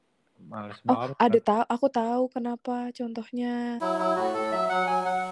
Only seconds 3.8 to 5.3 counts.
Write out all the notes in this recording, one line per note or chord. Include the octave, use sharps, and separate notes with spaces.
F#3 E4
F#3 E4
A2 F#4
A2 A4
F#3 E5
F#3 F#5
F#3 G#5
F#3 F#5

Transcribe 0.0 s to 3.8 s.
Males Oh, banget. ada tahu aku tahu kenapa contohnya